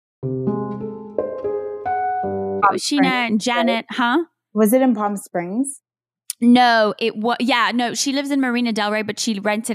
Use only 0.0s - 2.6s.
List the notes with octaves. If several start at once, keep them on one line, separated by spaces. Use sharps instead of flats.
C3
G#3
A4
C5
G#4
F#5
G2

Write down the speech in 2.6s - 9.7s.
Palm with Springs, and Janet, right? huh? Was it in Palm Springs? No, it was yeah, no, she lives in Marina Del Rey, but she rented